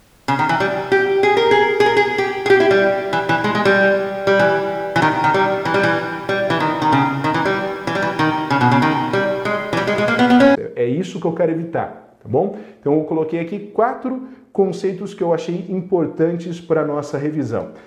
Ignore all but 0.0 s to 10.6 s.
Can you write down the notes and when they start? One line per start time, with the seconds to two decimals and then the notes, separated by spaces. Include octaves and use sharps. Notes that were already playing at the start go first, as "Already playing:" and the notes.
0.28 C#3
0.39 D#3
0.49 E3
0.60 G3
0.92 G4
1.23 G#4
1.37 A#4
1.51 G#4
1.80 G#4
1.86 A#4
1.97 G#4
2.18 G4
2.46 G#4
2.50 G4
2.60 E4
2.71 G3
3.13 E3
3.29 E3
3.44 G#3
3.55 G#3
3.65 G3
4.27 G3
4.39 E3
4.96 E3
5.02 D#3
5.24 D#3
5.34 G3
5.65 E3
5.74 G3
5.83 E3
6.29 G3
6.50 E3
6.60 D#3
6.82 D#3
6.92 C#3
7.24 D#3
7.34 E3
7.45 G3
7.87 E3
7.95 G3
8.02 E3
8.19 D#3
8.50 C#3
8.61 B2
8.72 C#3
8.82 D#3
9.13 G3
9.45 G#3
9.73 E3
9.77 G3
9.87 G#3
9.98 G#3
10.08 A#3
10.19 B3
10.30 B3
10.40 C#4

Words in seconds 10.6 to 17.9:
É, é isso que eu quero evitar, tá bom? Então eu coloquei aqui quatro conceitos que eu achei importantes para a nossa revisão.